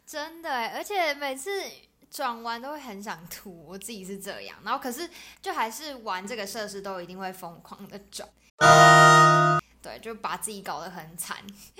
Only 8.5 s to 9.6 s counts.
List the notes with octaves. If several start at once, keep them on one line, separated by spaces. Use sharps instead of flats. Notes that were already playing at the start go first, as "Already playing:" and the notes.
D#3 E4 F4 A#4 D#5 D#6 F#6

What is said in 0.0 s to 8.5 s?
真的，而且每次转完都会很想吐，我自己是这样。然后可是就还是玩这个设施都一定会疯狂的转。